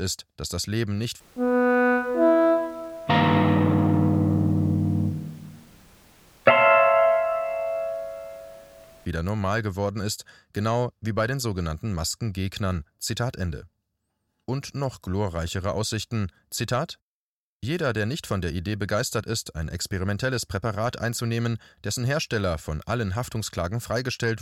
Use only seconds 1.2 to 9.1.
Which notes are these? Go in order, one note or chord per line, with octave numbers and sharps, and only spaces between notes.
B3
E4
G2 D#3 A#3 B4 F5 A#5
C#5 E5 F5 A5 C6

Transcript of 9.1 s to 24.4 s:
wieder normal geworden ist, genau wie bei den sogenannten Maskengegnern. Zitat Ende und noch glorreichere Aussichten. Zitat jeder, der nicht von der Idee begeistert ist, ein experimentelles Präparat einzunehmen, dessen Hersteller von allen Haftungsklagen freigestellt